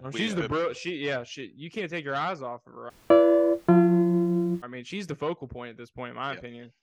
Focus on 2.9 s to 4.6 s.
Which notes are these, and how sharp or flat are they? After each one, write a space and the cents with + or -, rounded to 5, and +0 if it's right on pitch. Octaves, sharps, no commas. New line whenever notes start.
E4 +40 B4 +0 D5 -20
F3 +30 F4 -35